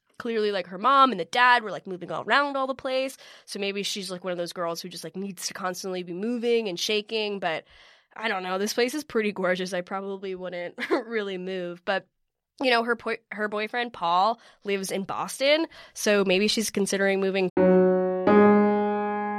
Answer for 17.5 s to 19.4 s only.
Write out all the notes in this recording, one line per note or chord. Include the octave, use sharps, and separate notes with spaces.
F#3
G#3